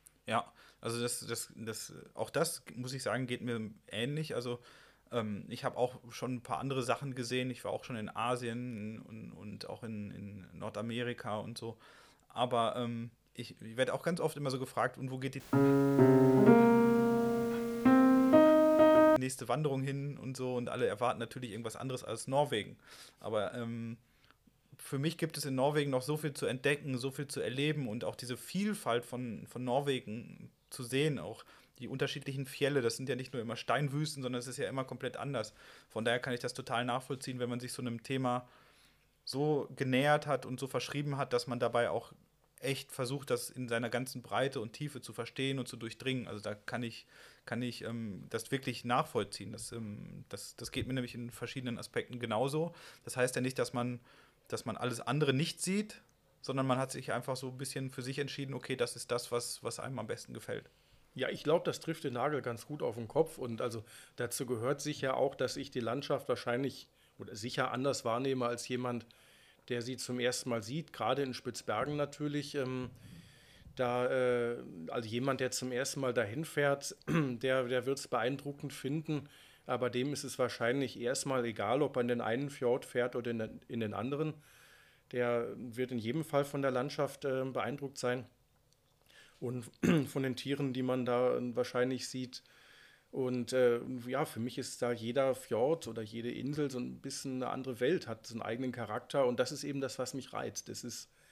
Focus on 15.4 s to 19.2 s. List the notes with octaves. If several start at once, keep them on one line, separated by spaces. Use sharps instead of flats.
C#3
C3
G#3
A#3
C4
D#4
D#4
D#4